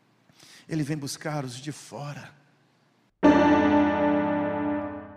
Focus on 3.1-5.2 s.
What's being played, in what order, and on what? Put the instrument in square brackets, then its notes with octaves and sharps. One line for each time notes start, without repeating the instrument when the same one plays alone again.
[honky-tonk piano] F2 G#2 D4 D5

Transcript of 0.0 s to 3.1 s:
Ele vem buscar os de fora.